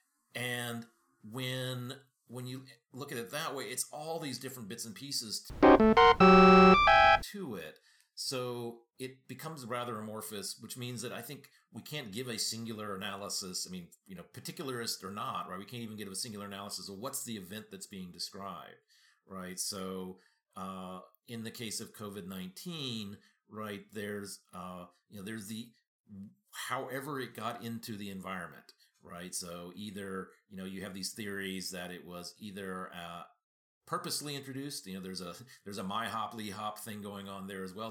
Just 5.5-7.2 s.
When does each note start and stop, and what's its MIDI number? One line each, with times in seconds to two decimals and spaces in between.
5.63 5.75 61
5.63 5.75 63
5.63 5.75 66
5.63 5.75 67
5.63 5.75 72
5.80 5.92 57
5.97 6.12 70
5.97 6.12 78
5.97 6.12 84
6.20 6.73 54
6.20 6.73 67
6.20 6.73 88
6.74 6.87 86
6.87 7.15 76
6.87 7.15 79
6.87 7.15 80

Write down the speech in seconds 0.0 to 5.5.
and when when you look at it that way, it's all these different bits and pieces